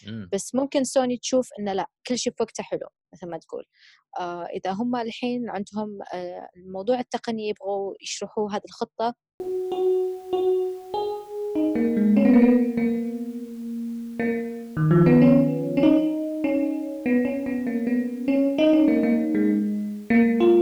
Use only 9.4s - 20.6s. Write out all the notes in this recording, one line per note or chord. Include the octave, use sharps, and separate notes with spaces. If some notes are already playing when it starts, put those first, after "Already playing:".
Already playing: F#4
F#4
F#4
G#4
D#4
A#3
G#3
C#4
B3
A#3
B3
A#3
A#3
D#3
F3
B3
C#4
C#4
D#4
C#4
B3
C#4
B3
A#3
B3
C#4
D#4
C#4
A#3
A#3
G#3
A#3
F4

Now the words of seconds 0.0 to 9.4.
بس ممكن سوني تشوف إنه لأ كل شيء في وقته حلو مثل ما تقول. آه إذا هم الحين عندهم آه الموضوع التقني يبغوا يشرحوا هذه الخطة